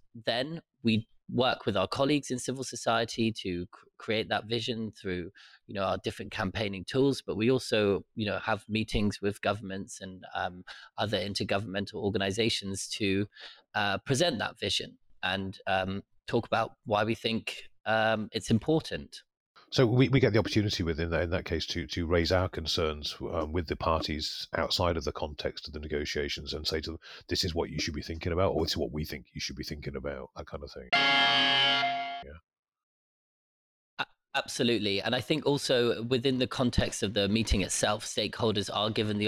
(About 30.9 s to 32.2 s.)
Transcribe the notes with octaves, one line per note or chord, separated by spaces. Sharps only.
F5 G#5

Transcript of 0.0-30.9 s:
then we work with our colleagues in civil society to create that vision through you know our different campaigning tools but we also you know have meetings with governments and um, other intergovernmental organizations to uh, present that vision and um, talk about why we think um, it's important so we, we get the opportunity within that in that case to to raise our concerns um, with the parties outside of the context of the negotiations and say to them, this is what you should be thinking about, or this is what we think you should be thinking about, that kind of thing.